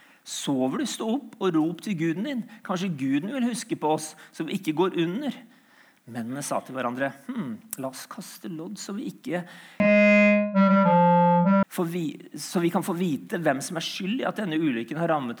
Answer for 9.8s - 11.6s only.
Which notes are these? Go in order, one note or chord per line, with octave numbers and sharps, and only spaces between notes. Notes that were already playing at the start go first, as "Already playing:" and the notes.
Already playing: G#3
G3
G3
F3
G3